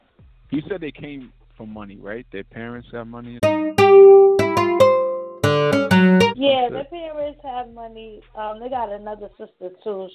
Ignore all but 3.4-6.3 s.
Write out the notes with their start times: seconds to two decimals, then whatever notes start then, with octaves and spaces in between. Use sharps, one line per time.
3.43 D#4
3.78 G4
4.39 E4
4.57 F4
4.80 C5
5.44 D3
5.73 C#4
5.91 F#3
6.20 A#4